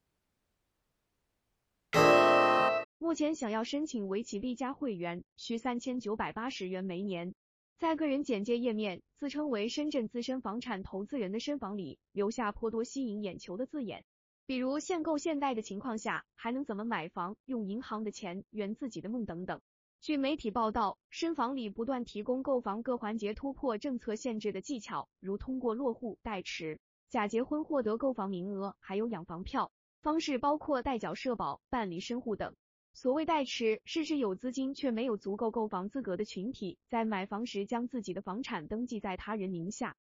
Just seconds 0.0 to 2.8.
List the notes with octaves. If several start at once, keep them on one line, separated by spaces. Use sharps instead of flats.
A#2 A3 C4 D4 G#4 D#5 E5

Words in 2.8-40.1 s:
目前想要申请为其例加会员，需三千九百八十元每年。在个人简介页面，自称为深圳资深房产投资人的深房里留下颇多吸引眼球的字眼，比如限购限贷的情况下还能怎么买房，用银行的钱圆自己的梦等等。据媒体报道，深房里不断提供购房各环节突破政策限制的技巧，如通过落户代持、假结婚获得购房名额，还有养房票。方式包括代缴社保、办理深户等。所谓代持，是指有资金却没有足够购房资格的群体，在买房时将自己的房产登记在他人名下，